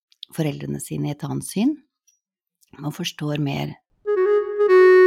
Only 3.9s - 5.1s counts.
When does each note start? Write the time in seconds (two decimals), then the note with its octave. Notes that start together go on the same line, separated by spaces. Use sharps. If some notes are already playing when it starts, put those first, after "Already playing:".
4.07 G#4
4.16 F#4
4.26 G#4
4.59 G#4
4.68 F#4